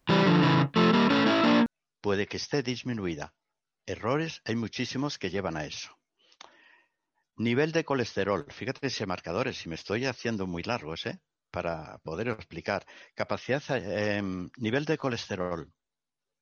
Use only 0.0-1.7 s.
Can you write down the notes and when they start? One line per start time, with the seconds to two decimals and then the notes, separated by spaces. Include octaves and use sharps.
0.09 E3 G3
0.26 D3 F3
0.42 C#3 E3
0.76 F3 A3
0.93 G3 A#3
1.10 A3 C#4
1.26 C#4 E4
1.43 A#3 D4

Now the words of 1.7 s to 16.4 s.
puede que esté disminuida. Errores hay muchísimos que llevan a eso. Nivel de colesterol. Fíjate ese marcador, si me estoy haciendo muy largos, ¿eh? Para poder explicar. Capacidad, eh, nivel de colesterol.